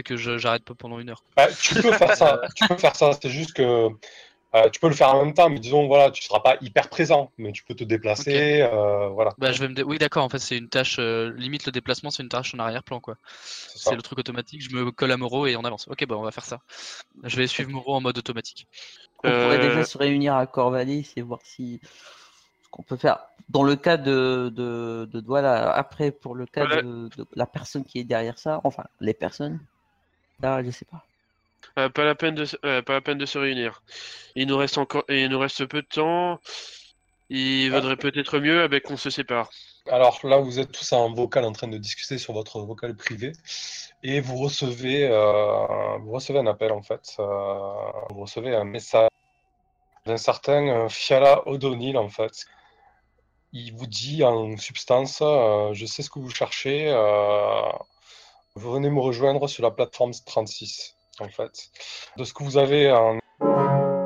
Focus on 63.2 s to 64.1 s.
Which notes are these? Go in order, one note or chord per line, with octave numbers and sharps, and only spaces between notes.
D3 F#3 C#4 G#4
C#3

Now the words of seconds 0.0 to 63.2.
que je- j'arrête pas pendant une heure. Bah, tu peux faire ça, tu peux faire ça. C'est juste que euh, tu peux le faire en même temps, mais disons voilà, tu seras pas hyper présent, mais tu peux te déplacer, euh, voilà. Bah je vais me dé- oui d'accord en fait c'est une tâche euh, limite le déplacement c'est une tâche en arrière-plan quoi. C'est le truc automatique, je me colle à Moreau et on avance. Ok bah on va faire ça. Je vais suivre Moreau en mode automatique. On pourrait déjà se réunir à Corvalis et voir si ce qu'on peut faire. Dans le cas de, de, de voilà, après pour le cas Voilà. de, de la personne qui est derrière ça, enfin les personnes, là je sais pas. Euh, pas la peine de se- euh, pas la peine de se réunir. Il nous reste encore il nous reste peu de temps. Il Ah. vaudrait peut-être mieux avec qu'on se sépare. Alors là, vous êtes tous en vocal en train de discuter sur votre vocal privé et vous recevez, euh, vous recevez un appel en fait. Vous recevez un message d'un certain Fiala O'Donnell en fait. Il vous dit en substance, je sais ce que vous cherchez. vous venez me rejoindre sur la plateforme 36, en fait. De ce que vous avez en